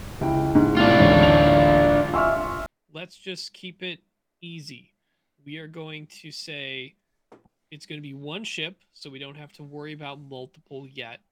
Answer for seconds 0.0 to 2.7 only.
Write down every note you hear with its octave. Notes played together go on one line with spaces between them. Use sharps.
C#2 E4 G5
G#2
A2 C3 D4 F4
A1 D2 G#2 C#4
F7
E5 G#5 C6 C#6 E6 F6